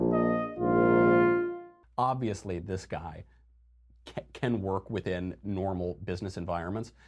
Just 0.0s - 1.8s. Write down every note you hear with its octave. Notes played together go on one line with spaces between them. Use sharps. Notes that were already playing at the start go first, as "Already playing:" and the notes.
Already playing: A#1 A#2 F3
D#5
A#1 G#2 D#3 F4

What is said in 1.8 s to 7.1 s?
Obviously, this guy can work within normal business environments,